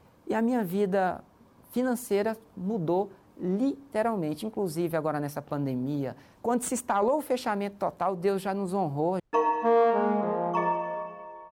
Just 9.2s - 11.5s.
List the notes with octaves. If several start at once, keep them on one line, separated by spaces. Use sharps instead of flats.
D#4 A#4 F5 A#5 C#6
A#3
G#3
F3
G#4 D#5 A#5 C#6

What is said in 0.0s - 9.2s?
e a minha vida financeira mudou literalmente. Inclusive, agora nessa pandemia, quando se instalou o fechamento total, Deus já nos honrou, a